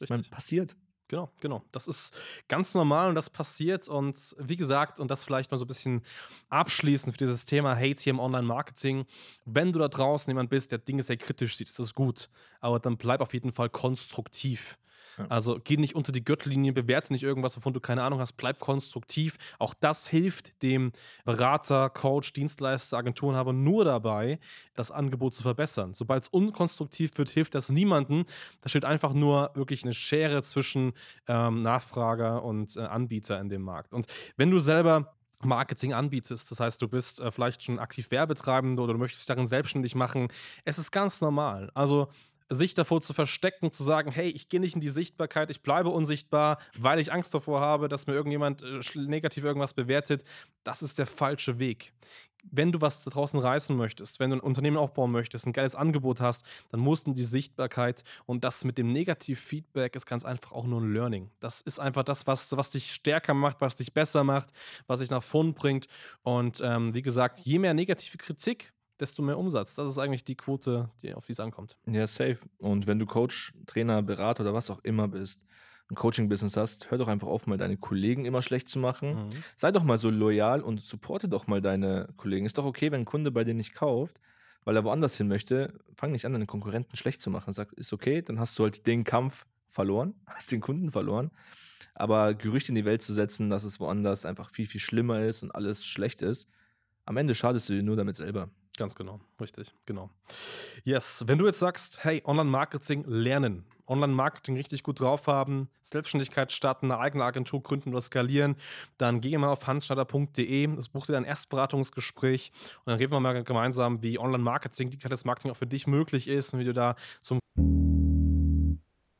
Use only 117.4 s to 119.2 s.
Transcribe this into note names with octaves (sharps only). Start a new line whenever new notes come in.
D#2 G3 C#4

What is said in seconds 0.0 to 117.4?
Ich meine, passiert. Genau, genau. Das ist ganz normal und das passiert. Und wie gesagt, und das vielleicht mal so ein bisschen abschließend für dieses Thema Hate hier im Online-Marketing. Wenn du da draußen jemand bist, der Dinge sehr kritisch sieht, ist das gut. Aber dann bleib auf jeden Fall konstruktiv. Also geh nicht unter die Gürtellinie, bewerte nicht irgendwas, wovon du keine Ahnung hast, bleib konstruktiv. Auch das hilft dem Berater, Coach, Dienstleister, Agenturenhaber nur dabei, das Angebot zu verbessern. Sobald es unkonstruktiv wird, hilft das niemandem. Da steht einfach nur wirklich eine Schere zwischen ähm, Nachfrager und äh, Anbieter in dem Markt. Und wenn du selber Marketing anbietest. Das heißt, du bist äh, vielleicht schon aktiv Werbetreibende oder du möchtest darin selbstständig machen. Es ist ganz normal. Also sich davor zu verstecken, zu sagen, hey, ich gehe nicht in die Sichtbarkeit, ich bleibe unsichtbar, weil ich Angst davor habe, dass mir irgendjemand äh, negativ irgendwas bewertet, das ist der falsche Weg. Wenn du was da draußen reißen möchtest, wenn du ein Unternehmen aufbauen möchtest, ein geiles Angebot hast, dann musst du die Sichtbarkeit und das mit dem Negativ-Feedback ist ganz einfach auch nur ein Learning. Das ist einfach das, was, was dich stärker macht, was dich besser macht, was dich nach vorn bringt. Und ähm, wie gesagt, je mehr negative Kritik, desto mehr Umsatz. Das ist eigentlich die Quote, die, auf die es ankommt. Ja, safe. Und wenn du Coach, Trainer, Berater oder was auch immer bist, ein Coaching-Business hast, hör doch einfach auf, mal deine Kollegen immer schlecht zu machen. Mhm. Sei doch mal so loyal und supporte doch mal deine Kollegen. Ist doch okay, wenn ein Kunde bei dir nicht kauft, weil er woanders hin möchte, fang nicht an, deine Konkurrenten schlecht zu machen. Sag, ist okay, dann hast du halt den Kampf verloren, hast den Kunden verloren. Aber Gerüchte in die Welt zu setzen, dass es woanders einfach viel, viel schlimmer ist und alles schlecht ist, am Ende schadest du dir nur damit selber. Ganz genau, richtig, genau. Yes, wenn du jetzt sagst, hey, Online-Marketing lernen, Online-Marketing richtig gut drauf haben, Selbstständigkeit starten, eine eigene Agentur gründen oder skalieren, dann geh mal auf hansschneider.de, das buch dir ein Erstberatungsgespräch und dann reden wir mal gemeinsam, wie Online-Marketing, digitales Marketing auch für dich möglich ist und wie du da zum